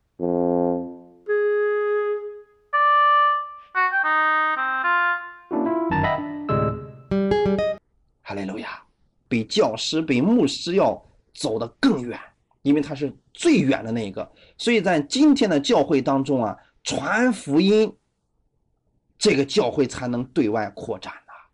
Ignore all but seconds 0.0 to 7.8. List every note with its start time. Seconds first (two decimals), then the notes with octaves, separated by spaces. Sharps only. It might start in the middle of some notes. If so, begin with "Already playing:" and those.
0.20 F2
1.29 G#4
2.74 D5
3.76 F#4
3.92 G5
4.04 D#4
4.57 C4
4.84 F4
5.51 A#3 C#4 D4 E4 F#4
5.66 E4 F4
5.90 G1 F#2 D#3 A5 A#5 A6
6.03 D#5 E5 F#5 G5 B5 A#6
6.18 D4
6.49 D2 A2 C3 G#3 D5 E6
7.11 G3
7.31 G#4
7.46 G3
7.59 D#5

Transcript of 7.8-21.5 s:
哈利路亚，比教师、比牧师要走得更远。因为他是最远的那一个，所以在今天的教会当中啊，传福音，这个教会才能对外扩展呐。